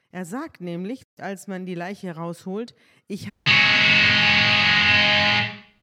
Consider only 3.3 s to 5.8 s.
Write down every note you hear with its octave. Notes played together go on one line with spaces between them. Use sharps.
G#3 F#4